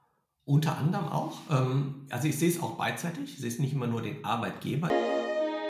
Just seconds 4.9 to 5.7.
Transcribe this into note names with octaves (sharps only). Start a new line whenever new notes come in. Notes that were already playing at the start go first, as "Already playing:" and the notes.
Already playing: A#3 C#4 F4 G#4 D#5
D#4 G#4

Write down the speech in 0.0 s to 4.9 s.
Unter anderem auch. Ähm, also ich sehe es auch beidseitig. Ich sehe es nicht immer nur den Arbeitgeber.